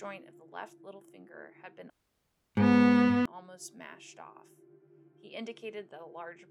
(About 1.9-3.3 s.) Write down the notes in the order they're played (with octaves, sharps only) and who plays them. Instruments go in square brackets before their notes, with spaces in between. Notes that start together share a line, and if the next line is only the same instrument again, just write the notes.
[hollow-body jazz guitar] G#2 [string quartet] B3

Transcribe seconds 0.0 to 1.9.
joint of the left little finger had been